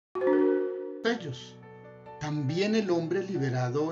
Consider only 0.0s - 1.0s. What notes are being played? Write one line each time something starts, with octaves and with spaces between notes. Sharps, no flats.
F#4
C5
D4
A#4